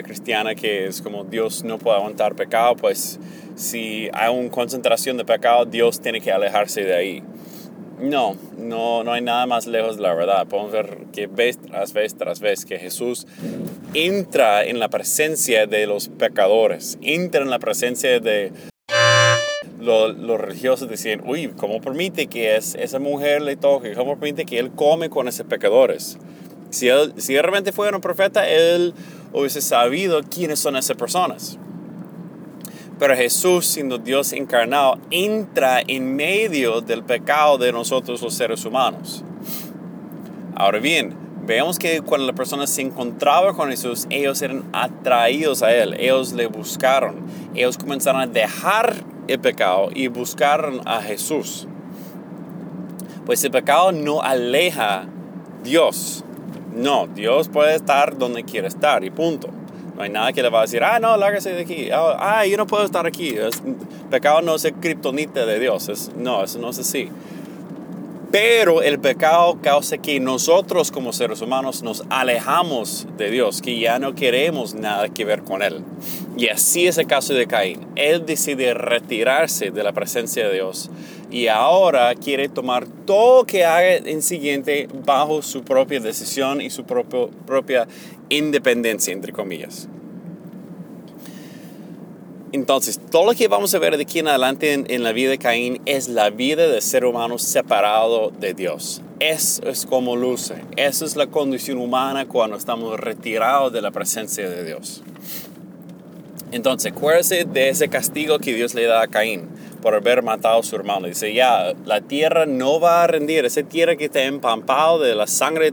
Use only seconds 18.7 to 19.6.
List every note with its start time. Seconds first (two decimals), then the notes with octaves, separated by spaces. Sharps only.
18.91 A#2 C5 D5